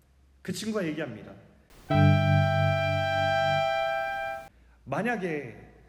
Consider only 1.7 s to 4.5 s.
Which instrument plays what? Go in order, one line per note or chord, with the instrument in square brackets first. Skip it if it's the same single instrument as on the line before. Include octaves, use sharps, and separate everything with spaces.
[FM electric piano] G2 D3 [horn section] E5 G5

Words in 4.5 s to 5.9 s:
만약에